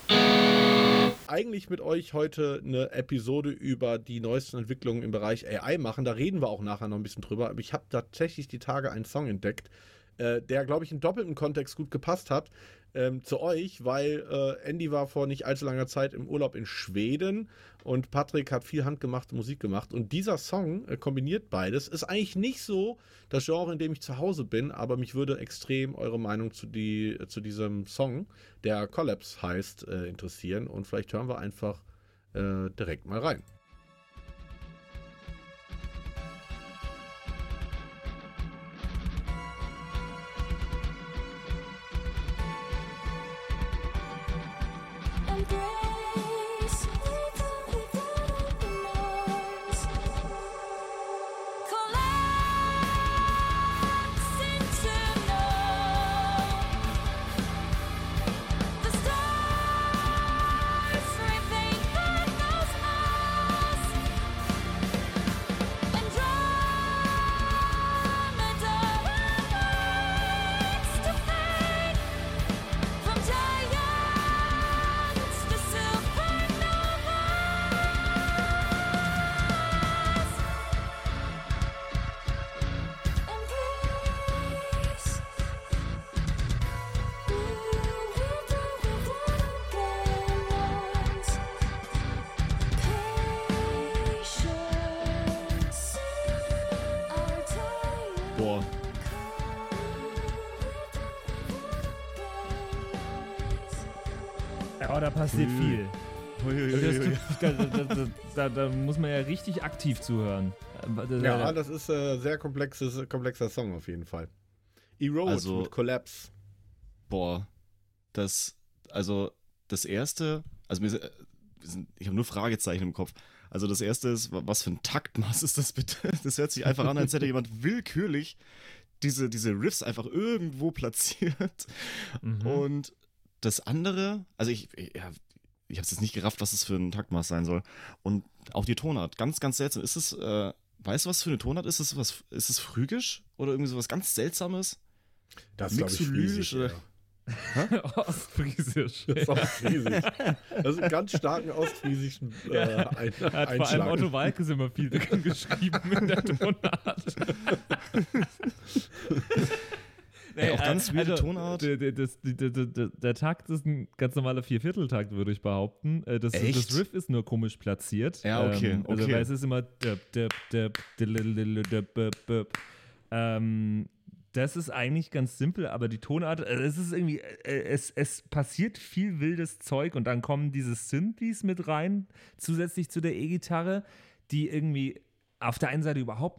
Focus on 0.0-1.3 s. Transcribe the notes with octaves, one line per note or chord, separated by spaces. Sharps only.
G#3 B3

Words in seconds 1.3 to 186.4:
eigentlich mit euch heute eine Episode über die neuesten Entwicklungen im Bereich AI machen. Da reden wir auch nachher noch ein bisschen drüber. Aber ich habe tatsächlich die Tage einen Song entdeckt, äh, der, glaube ich, in doppeltem Kontext gut gepasst hat ähm, zu euch, weil äh, Andy war vor nicht allzu langer Zeit im Urlaub in Schweden und Patrick hat viel handgemachte Musik gemacht. Und dieser Song äh, kombiniert beides. Ist eigentlich nicht so das Genre, in dem ich zu Hause bin, aber mich würde extrem eure Meinung zu, die, äh, zu diesem Song, der Collapse heißt, äh, interessieren. Und vielleicht hören wir einfach direkt mal rein. Passiert Ui. viel. Das, da, da, da, da, da muss man ja richtig aktiv zuhören. Äh, Ja, das ist äh, sehr komplexes, komplexer Song auf jeden Fall. Erode Also- mit Collapse. boah. Das, also, das erste, also mir, sind- ich habe nur Fragezeichen im Kopf. Also das erste ist, wa- was für ein Taktmaß ist das bitte? Das hört sich einfach an, als hätte jemand willkürlich diese, diese Riffs einfach irgendwo platziert. Und das andere, also ich, ja, ich habe jetzt nicht gerafft, was das für ein Taktmaß sein soll. Und auch die Tonart, ganz, ganz seltsam. Ist es, äh, weißt du, was für eine Tonart ist? Ist es was, ist es phrygisch oder irgendwie so was ganz Seltsames? Das ist, ich, oder- ja. Ostfriesisch. Das ist Ostfriesisch. Das ist einen ganz starken ostfriesischen äh, Ein Hat vor allem Einschlag. Otto Walkes immer viel geschrieben in der Tonart. Ey, auch ganz weirde Tonart. Der, der, der, der, Takt ist ein ganz normaler Viervierteltakt, würde ich behaupten. Äh, Das, Echt? das Riff ist nur komisch platziert. Ja, okay, Ähm, Also, okay. weil es ist immer. Ähm, das ist eigentlich ganz simpel, aber die Tonart, äh, es ist irgendwie, äh, es, es passiert viel wildes Zeug und dann kommen diese Synthes mit rein, zusätzlich zu der E-Gitarre, die irgendwie auf der einen Seite überhaupt